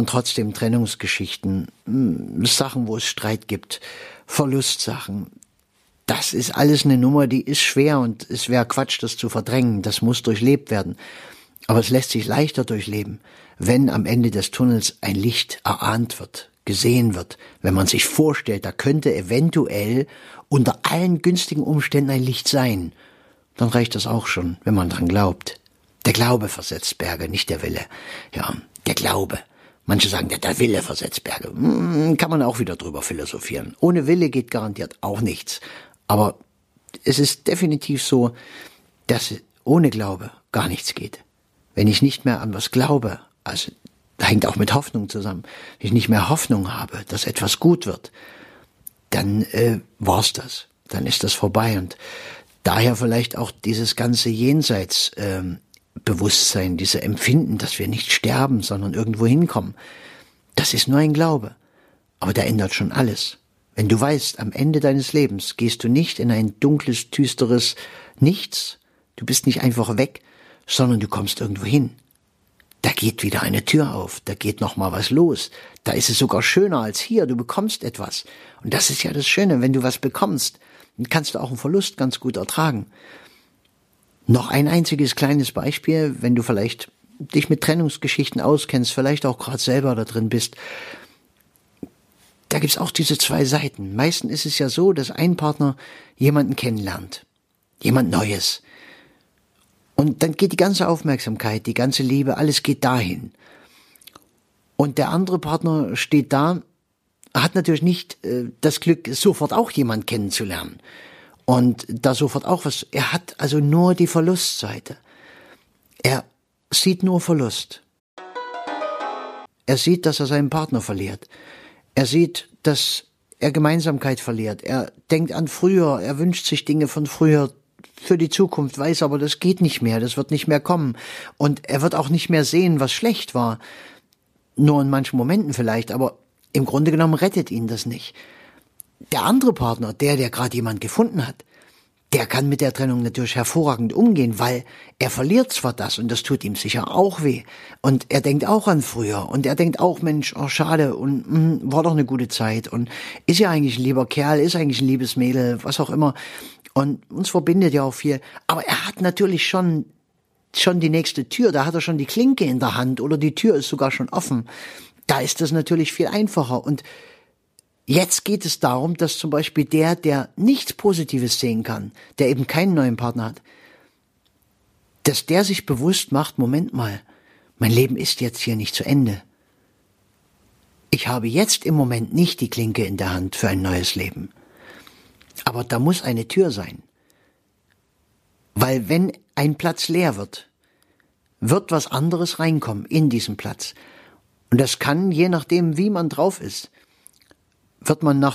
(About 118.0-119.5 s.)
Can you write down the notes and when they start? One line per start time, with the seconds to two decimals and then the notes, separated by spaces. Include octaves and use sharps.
118.18 F#3
118.35 B4
118.54 F5
118.67 C#3 G3 D4 D#4
118.81 D5 D#5
119.00 A3 C4 F#4 G#4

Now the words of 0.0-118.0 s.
trotzdem Trennungsgeschichten, Sachen, wo es Streit gibt, Verlustsachen. Das ist alles eine Nummer, die ist schwer und es wäre Quatsch, das zu verdrängen. Das muss durchlebt werden. Aber es lässt sich leichter durchleben, wenn am Ende des Tunnels ein Licht erahnt wird, gesehen wird, wenn man sich vorstellt, da könnte eventuell unter allen günstigen Umständen ein Licht sein, dann reicht das auch schon, wenn man dran glaubt. Der Glaube versetzt Berge, nicht der Wille. Ja, der Glaube. Manche sagen, der, der Wille versetzt Berge. Hm, kann man auch wieder drüber philosophieren. Ohne Wille geht garantiert auch nichts. Aber es ist definitiv so, dass ohne Glaube gar nichts geht. Wenn ich nicht mehr an was glaube, also hängt auch mit Hoffnung zusammen, wenn ich nicht mehr Hoffnung habe, dass etwas gut wird, dann äh, war's das. Dann ist das vorbei. Und daher vielleicht auch dieses ganze Jenseitsbewusstsein, äh, Bewusstsein, diese Empfinden, dass wir nicht sterben, sondern irgendwo hinkommen. Das ist nur ein Glaube. Aber der ändert schon alles. Wenn du weißt, am Ende deines Lebens gehst du nicht in ein dunkles, düsteres Nichts, du bist nicht einfach weg, sondern du kommst irgendwo hin. Da geht wieder eine Tür auf, da geht noch mal was los. Da ist es sogar schöner als hier, du bekommst etwas. Und das ist ja das Schöne, wenn du was bekommst, dann kannst du auch einen Verlust ganz gut ertragen. Noch ein einziges kleines Beispiel, wenn du vielleicht dich mit Trennungsgeschichten auskennst, vielleicht auch gerade selber da drin bist. Da gibt's auch diese zwei Seiten. Meistens ist es ja so, dass ein Partner jemanden kennenlernt. Jemand Neues Und dann geht die ganze Aufmerksamkeit, die ganze Liebe, alles geht dahin. Und der andere Partner steht da, hat natürlich nicht äh, das Glück, sofort auch jemand kennenzulernen. Und da sofort auch was, er hat also nur die Verlustseite. Er sieht nur Verlust.